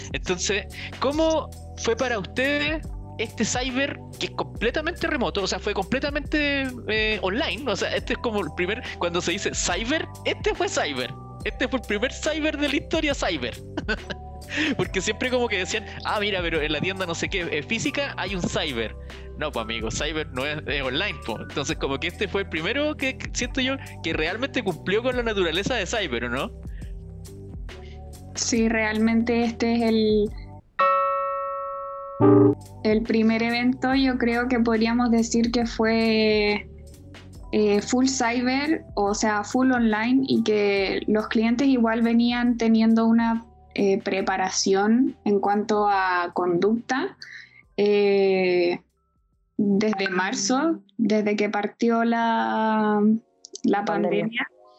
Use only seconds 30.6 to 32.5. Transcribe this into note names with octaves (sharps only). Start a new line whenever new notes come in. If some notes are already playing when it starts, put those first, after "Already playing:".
C#5 C#6 E6 A#6
A#2 D4 G4 G#4